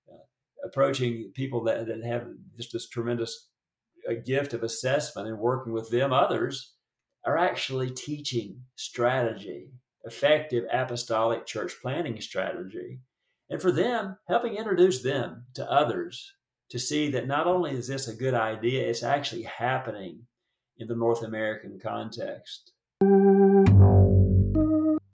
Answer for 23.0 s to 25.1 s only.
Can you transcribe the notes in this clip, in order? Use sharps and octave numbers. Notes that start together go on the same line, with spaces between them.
G3 G4
G1 F#2
D#4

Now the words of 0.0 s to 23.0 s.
approaching people that, that have just this tremendous uh, gift of assessment and working with them, others are actually teaching strategy, effective apostolic church planning strategy. And for them, helping introduce them to others to see that not only is this a good idea, it's actually happening in the North American context.